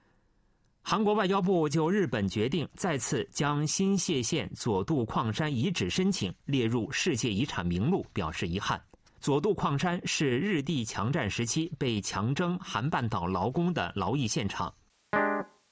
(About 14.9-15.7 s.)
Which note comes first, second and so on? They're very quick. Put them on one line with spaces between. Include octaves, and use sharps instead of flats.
G#3 D4 G4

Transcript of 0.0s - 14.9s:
韩国外交部就日本决定再次将新泻县佐渡矿山遗址申请列入世界遗产名录表示遗憾。佐渡矿山是日帝强占时期被强征韩半岛劳工的劳役现场。